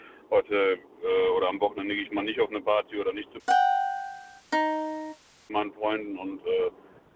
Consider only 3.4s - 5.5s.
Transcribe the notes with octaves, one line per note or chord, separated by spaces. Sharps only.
F#5 G5
D#4